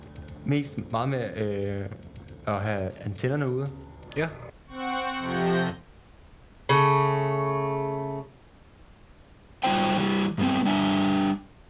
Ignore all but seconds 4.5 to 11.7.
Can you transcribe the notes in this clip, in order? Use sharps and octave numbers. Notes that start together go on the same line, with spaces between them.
C4 F#5 C#6
F2 C3 F3 G6 A#6
C#3 A3
F#3 G3 D#4 F4 C5 G5
E3 G3
G2 G3 B3 C4
G3 D4 E5 G#5